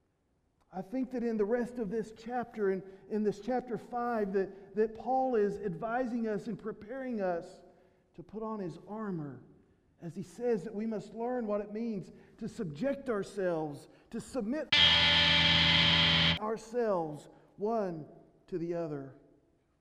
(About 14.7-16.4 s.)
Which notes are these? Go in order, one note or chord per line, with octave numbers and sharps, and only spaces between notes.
E2 D4